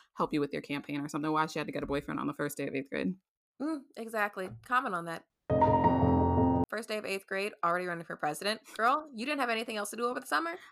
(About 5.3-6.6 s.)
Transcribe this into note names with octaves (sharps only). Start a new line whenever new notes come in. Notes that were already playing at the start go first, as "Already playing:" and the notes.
F1 D#5
A#5
F1
A#5
F2 A#5
F1
F1
F2